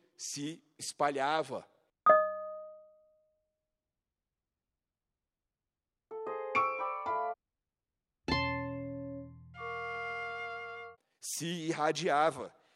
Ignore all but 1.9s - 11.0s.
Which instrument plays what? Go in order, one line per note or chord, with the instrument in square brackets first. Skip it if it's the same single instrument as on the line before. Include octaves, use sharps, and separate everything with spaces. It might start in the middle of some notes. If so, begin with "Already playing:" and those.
[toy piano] D#5 D#6
[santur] A4
G#4 C5 D#5
[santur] G5 [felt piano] C#6 E6 D7
[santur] D5 G5 B5
[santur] A3 F5 [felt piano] B5
[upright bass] E2 B2 [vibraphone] C#4 C#5 [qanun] A5 C6
[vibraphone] A#4 C#6 D6 [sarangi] F5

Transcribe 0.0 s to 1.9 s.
se espalhava,